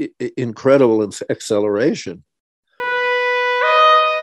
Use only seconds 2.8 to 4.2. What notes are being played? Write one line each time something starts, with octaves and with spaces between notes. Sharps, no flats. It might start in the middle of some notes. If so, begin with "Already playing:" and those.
Already playing: B4
D#5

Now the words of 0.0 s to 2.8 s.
incredible acceleration.